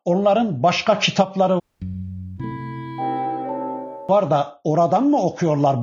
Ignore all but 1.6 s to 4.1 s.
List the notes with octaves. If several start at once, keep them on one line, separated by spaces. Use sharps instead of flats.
F#2
C3 A3 E4
C2 D#3 C4 G5
C#5 A5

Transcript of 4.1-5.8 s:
var da oradan mı okuyorlar